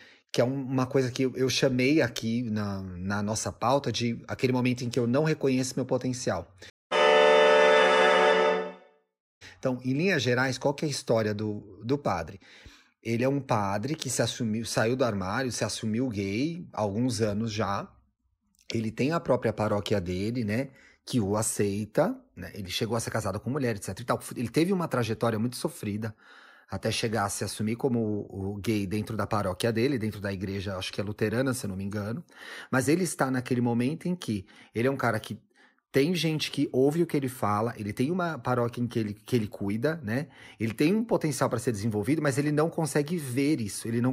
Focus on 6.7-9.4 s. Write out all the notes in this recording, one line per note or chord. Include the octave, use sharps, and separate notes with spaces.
F#3 G#3 B3 C4 A4 D5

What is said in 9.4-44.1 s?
Então, em linhas gerais, qual que é a história do, do padre? Ele é um padre que se assumiu, saiu do armário, se assumiu gay há alguns anos já. Ele tem a própria paróquia dele, né? Que o aceita, né? Ele chegou a ser casado com mulher, etc. Ele teve uma trajetória muito sofrida até chegar a se assumir como o gay dentro da paróquia dele, dentro da igreja, acho que é luterana, se eu não me engano. Mas ele está naquele momento em que ele é um cara que tem gente que ouve o que ele fala, ele tem uma paróquia em que ele, que ele cuida, né? Ele tem um potencial para ser desenvolvido, mas ele não consegue ver isso, ele não